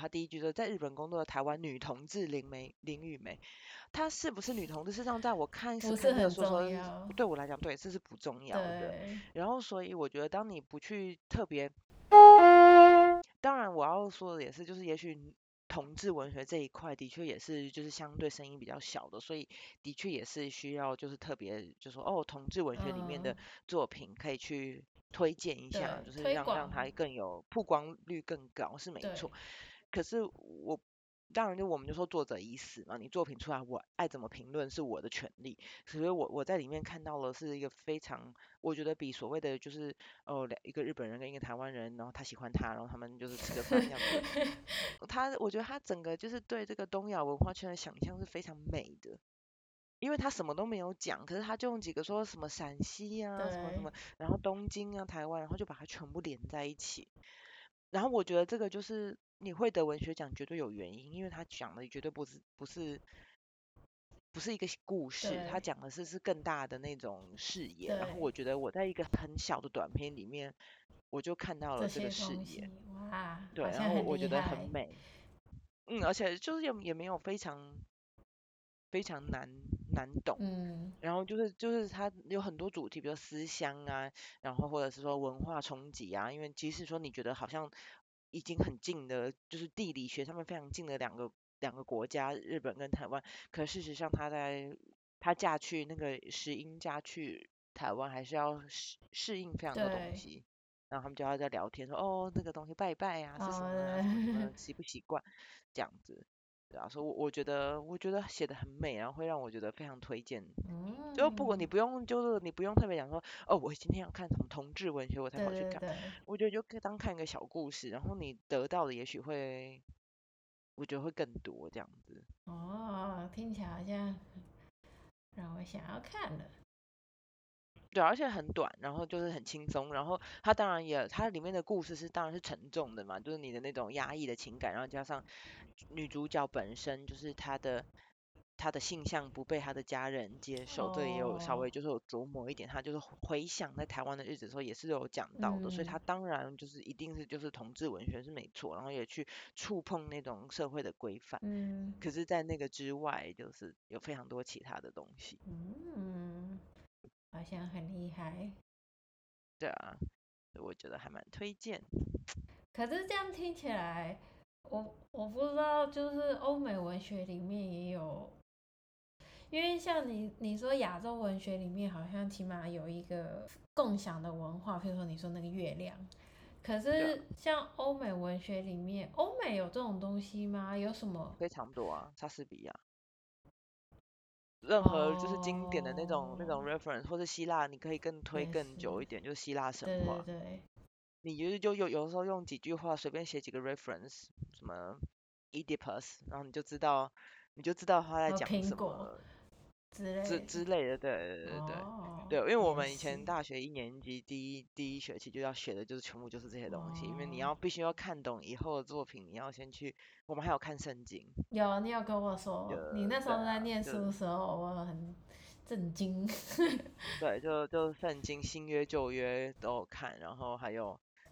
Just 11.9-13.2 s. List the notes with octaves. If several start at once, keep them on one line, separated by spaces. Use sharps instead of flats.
G#4
F4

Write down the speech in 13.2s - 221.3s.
当然我要说的也是，就是也许同志文学这一块的确也是就是相对声音比较小的，所以的确也是需要就是特别就说哦，同志文学里面的嗯作品可以去推荐一下，就是让让广它更有曝光率更高是没错。可是我当然就我们就说作者已死嘛，你作品出来我爱怎么评论是我的权利，所以我我在里面看到了是一个非常我觉得比所谓的就是哦两一个日本人跟一个台湾人，然后他喜欢他，然后他们就是吃个饭这样子，他我觉得他整个就是对这个东亚文化圈的想象是非常美的。因为他什么都没有讲，可是他就用几个说什么陕西呀、什么什么，然后东京啊、台湾，然后就把它全部连在一起。然后我觉得这个就是你会得文学奖绝对有原因，因为他讲的绝对不是不是不是一个故事，他讲的是是更大的那种视野。然后我觉得我在一个很小的短片里面，我就看到了这个视野，，哇，对，然后我我觉得很，美，嗯，而且就是也也没有非常非常难难懂。嗯，然后就是就是它有很多主题，比如说思乡啊，然后或者是说文化冲击啊，因为即使说你觉得好像已经很近的，就是地理学上面非常近的两个两个国家，日本跟台湾，可事实上她在她嫁去那个石英家去台湾，还是要适适应非常多东对西。然后他们就要在聊天说，哦，那个东西拜拜啊，是什哦，么啊，什么习不习惯这样子。对啊，所以我我觉得我觉得写的很美，然后会让我觉得非常推荐嗯就不过你嗯，不用，就是你不用特别讲说，哦，我今天要看什么同志文学，我才对跑去看。对对，我觉得就可以当看一个小故事，然后你得到的也许会，我觉得会更多这样子。哦，听起来好像让我想要看了，对啊，而且很短，然后就是很轻松，然后它当然也，它里面的故事是当然是沉重的嘛，就是你的那种压抑的情感，然后加上女主角本身就是她的她的性向不被她的家人接受，这也有稍哦，微就是有琢磨一点，她就是回想在台湾的日子的时候也是有讲到的，所以她嗯，当然就是一定是就是同志文学是没错，然后也去触碰那种社会的规范，嗯，可是，在那个之外，就是有非常多其他的东西。嗯，好像很厉害。对啊，我觉得还蛮推荐。可是这样听起来，我我不知道，就是欧美文学里面也有，因为像你你说亚洲文学里面好像起码有一个共享的文化，譬如说你说那个月亮。可是像欧美文学里面，欧美有这种东西吗？有什么？非常多啊，莎士比亚。任何就是经典的那种那种 reference，或者希腊，你可以更推更久一点，就是希腊神话。对对对。你就是就有有时候用几句话随便写几个 reference，什么 Oedipus，然后你就知道 你就知道他在讲什么。之之之类的，对对对对对，因为我们以前大学一年级第一第一学期就要学的就是全部就是这些东西，因为你要必须要看懂以后的作品，你要先去，我们还有看圣经。有，你有跟我说，你那时候在念书的时候，我很震惊。对，就就圣经新约旧约都有看，然后还有